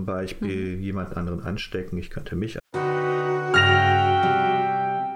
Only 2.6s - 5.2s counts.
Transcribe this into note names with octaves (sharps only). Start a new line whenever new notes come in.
D3 C4 D#4 F#4 B4
G2 C#3 E5 G5 F6 A#6 F7
C3 G3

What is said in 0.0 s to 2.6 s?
Beispiel mhm. jemand anderen anstecken, ich könnte mich